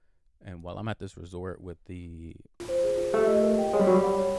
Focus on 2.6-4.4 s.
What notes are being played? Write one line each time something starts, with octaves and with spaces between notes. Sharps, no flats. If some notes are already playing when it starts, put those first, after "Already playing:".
Already playing: F4
C5
G#4
F4
A3 G4
D#5
A#4
G5
G#3 C#5
G3
F#3 B5
G3
F#5
C#5